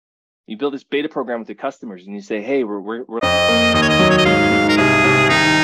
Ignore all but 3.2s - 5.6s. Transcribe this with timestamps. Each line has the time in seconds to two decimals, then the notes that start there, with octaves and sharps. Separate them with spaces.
3.22 F2 D#5
3.48 A#3
3.74 D#2 D#5
3.82 C#5
3.89 D#5
4.00 F#3
4.10 C#5
4.18 D#5
4.25 G#2 F5
4.51 G#2
4.69 A#4
4.77 C2 G#4
5.04 C2
5.29 D#3 D#4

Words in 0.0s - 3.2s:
You build this beta program with your customers, and you say, "Hey, we're, we're we're